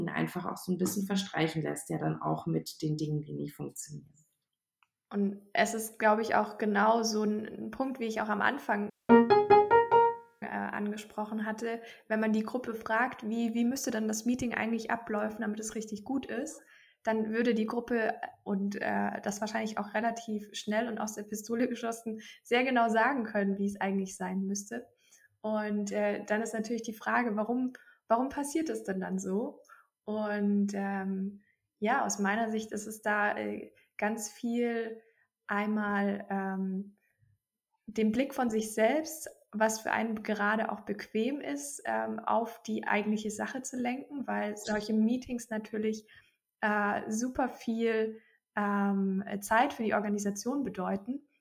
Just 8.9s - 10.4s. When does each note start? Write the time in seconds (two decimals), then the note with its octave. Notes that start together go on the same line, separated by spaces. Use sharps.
9.09 A#3 A#4
9.30 G#4 G#5
9.50 G#4 G#5
9.71 A#4 A#5
9.91 A#4 A#5